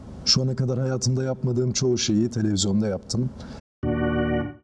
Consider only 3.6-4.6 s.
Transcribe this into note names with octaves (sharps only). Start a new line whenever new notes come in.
D#2 A#2 D4 F#4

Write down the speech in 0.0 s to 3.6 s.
şu ana kadar hayatımda yapmadığım çoğu şeyi televizyonda yaptım.